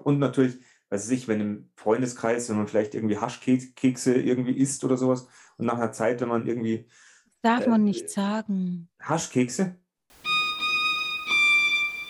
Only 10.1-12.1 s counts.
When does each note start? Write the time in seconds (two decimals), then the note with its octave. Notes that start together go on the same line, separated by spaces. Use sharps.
10.26 D#6
10.61 D#6
11.28 D6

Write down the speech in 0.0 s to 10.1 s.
Und natürlich, weiß ich, wenn im Freundeskreis, wenn man vielleicht irgendwie Haschkekse irgendwie isst oder sowas und nach einer Zeit, wenn man irgendwie Darf Äh, man nicht sagen. Haschkekse,